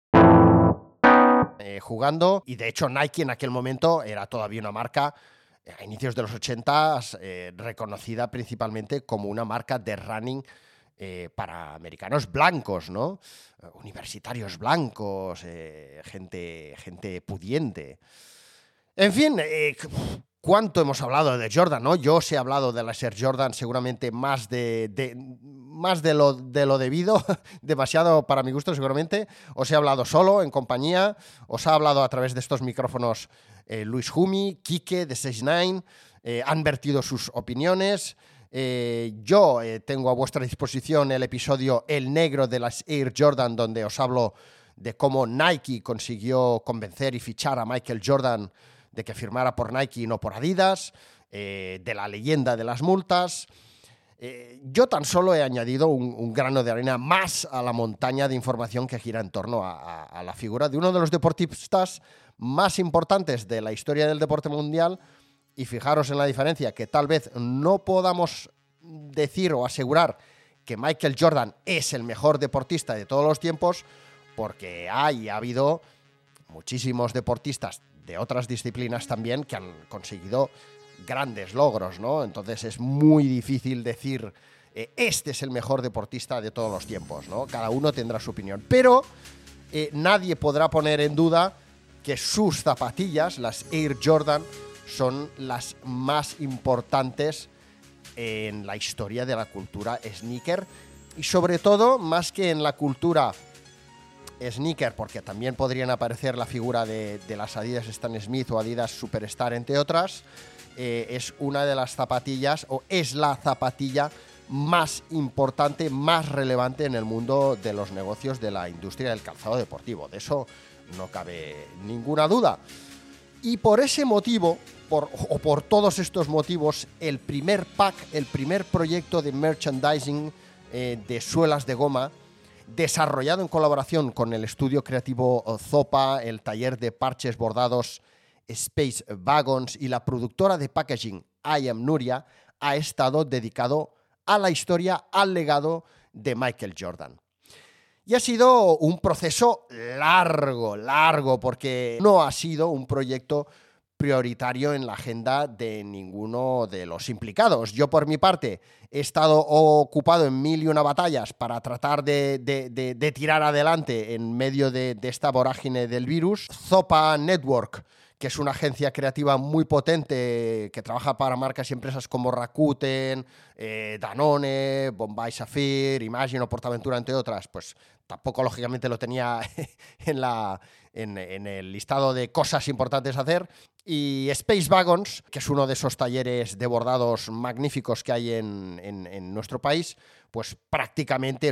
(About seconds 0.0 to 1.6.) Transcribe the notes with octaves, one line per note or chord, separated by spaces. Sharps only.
F2 A2 E3
B3 C#4 D#4 G5